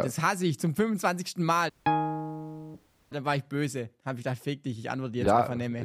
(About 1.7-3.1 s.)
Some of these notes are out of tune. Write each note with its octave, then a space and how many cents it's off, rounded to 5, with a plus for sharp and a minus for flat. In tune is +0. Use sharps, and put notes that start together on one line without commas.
D#3 +0 G#5 +0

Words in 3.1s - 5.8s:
Dann war ich böse. Hab ich gedacht, fick dich, ich antworte jetzt Ja, mehr.